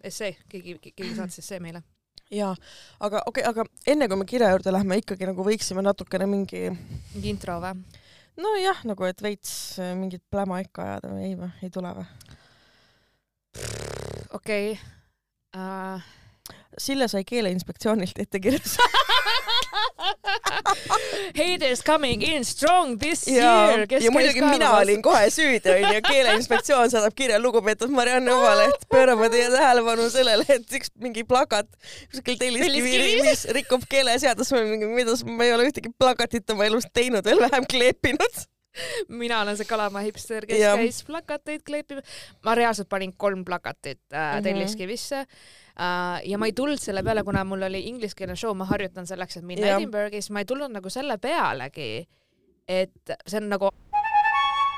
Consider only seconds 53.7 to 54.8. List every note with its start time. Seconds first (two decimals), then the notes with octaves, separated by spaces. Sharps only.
53.93 G#5
54.03 A5
54.13 G#5
54.23 A5
54.33 C#6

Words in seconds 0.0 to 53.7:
essee, keegi, keegi saatis essee meile. jaa, aga okei okay,, aga enne kui me kirja juurde lähme, ikkagi nagu võiksime natukene mingi mingi intro või? nojah, nagu et veits äh, mingit pläma ikka ajada või ei või, ei tule või? okei uh,. Sille sai Keeleinspektsioonilt ettekirjutuse. Haters coming in strong this ja year. ja muidugi mina olin kohe süüdi onju, keeleinspektsioon saadab kirja lugupeetud Marianne Ovaleht, pöörame teie tähelepanu sellele, et üks mingi plakat kuskil Telliskivi Telliskivis? rikub keeleseadust, mida ma ei ole ühtegi plakatit oma elus teinud, veel vähem kleepinud. Mina olen see Kalamaa hipster, kes Jah. käis plakateid kleepimas. ma reaalselt panin kolm plakatit äh, Mhm. Telliskivisse äh, ja ma ei tulnud selle peale, kuna mul oli ingliskeelne show, ma harjutan selleks, et minna Jah. Edinburgh'i, siis ma ei tulnud nagu selle pealegi, et see on nagu